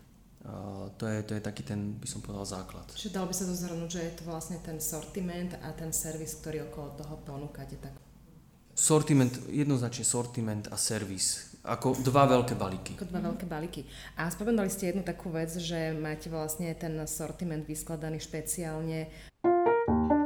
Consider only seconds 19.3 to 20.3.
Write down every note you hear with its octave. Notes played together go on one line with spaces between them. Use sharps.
F4
A#4
D#2
D4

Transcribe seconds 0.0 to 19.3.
A to, je, to je taký ten, by som povedal, základ. Čiže dalo by sa to zhrnúť, že je to vlastne ten sortiment a ten servis, ktorý okolo toho ponúkate. Tak... Sortiment, jednoznačne sortiment a servis ako dva veľké balíky. Ako dva veľké balíky. A spomenuli ste jednu takú vec, že máte vlastne ten sortiment vyskladaný špeciálne